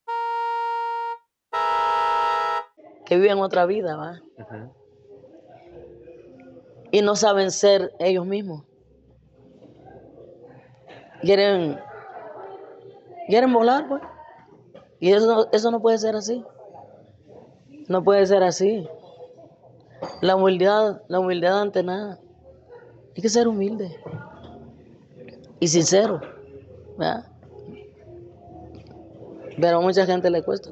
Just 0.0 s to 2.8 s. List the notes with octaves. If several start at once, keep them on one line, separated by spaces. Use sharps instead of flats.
A#4
G#4 A#4 B4 E5 A#5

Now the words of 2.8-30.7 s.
que vive en otra vida, ¿va? Y no saben ser ellos mismos. Quieren, quieren volar, pues. Y eso, no- eso no puede ser así. No puede ser así. La humildad, la humildad ante nada. Hay que ser humilde. Y sincero. ¿verdad? Pero a mucha gente le cuesta.